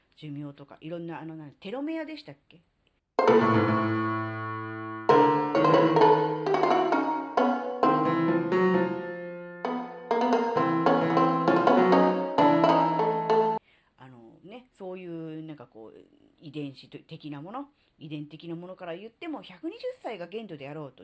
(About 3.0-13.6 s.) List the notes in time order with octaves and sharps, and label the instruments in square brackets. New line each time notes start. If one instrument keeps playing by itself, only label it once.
[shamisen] C5
[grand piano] A#2 [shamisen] A4 B4
[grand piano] A2
G#2
A2
[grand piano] D3 [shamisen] A#4 C5
[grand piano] D#3 [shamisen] C#5
[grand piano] E3 [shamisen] C5
[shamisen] B4 C#5
[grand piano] D#3
[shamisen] A#4
A4 B4
G4
F#4
F4
E4 F#4
C#4 D#4
B3 C#4
[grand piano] D#3 [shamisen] C4
[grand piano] E3
F3
F#3
F3
[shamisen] B3
A#3
B3
A#3
[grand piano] E3 [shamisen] C4
[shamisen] B3 C#4
[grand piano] E3
[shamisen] B3
C4
[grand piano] F3 [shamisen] C#4
[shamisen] C4
B3 C#4
[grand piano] F#3
[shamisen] C#4 D#4
[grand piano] E3 [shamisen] D4 E4
[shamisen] E4
C#4 D#4
A3
A3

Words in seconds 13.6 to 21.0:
あのね、そういうなんかこう、遺伝子的なもの、遺伝的なものから言っても120歳が限度であろうと。